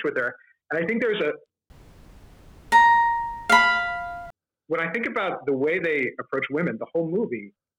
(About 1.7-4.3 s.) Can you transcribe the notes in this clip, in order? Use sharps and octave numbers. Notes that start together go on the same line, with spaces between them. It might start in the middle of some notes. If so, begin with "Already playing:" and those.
A#5
F5 B5